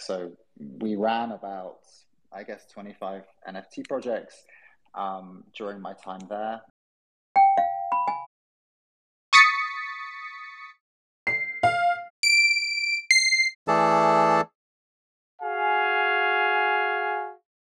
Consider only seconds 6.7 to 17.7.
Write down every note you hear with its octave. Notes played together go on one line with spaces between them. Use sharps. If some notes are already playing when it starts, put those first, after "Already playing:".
G5
F5
B5
G#5
C#6 D#6 A6 B6 C#7
C7
F5
D7
C7
E3 A3 G#4 A4 D5 A5
F#4 G#4 F5 G#5